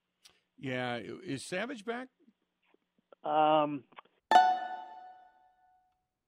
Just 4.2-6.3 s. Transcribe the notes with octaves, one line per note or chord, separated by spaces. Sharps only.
F#5 A5